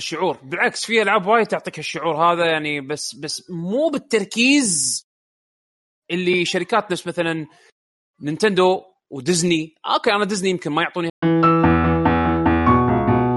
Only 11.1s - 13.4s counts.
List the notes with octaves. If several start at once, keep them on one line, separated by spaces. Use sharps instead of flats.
E3
E3 E6
E2
E3
E2
E3
E2
B2 C#6
C#2
B2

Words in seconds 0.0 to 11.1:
هالشعور بالعكس في ألعاب وايد تعطيك هالشعور هذا يعني بس بس مو بالتركيز اللي شركات نفس مثلا نينتندو وديزني أوكي أنا ديزني يمكن ما يعطوني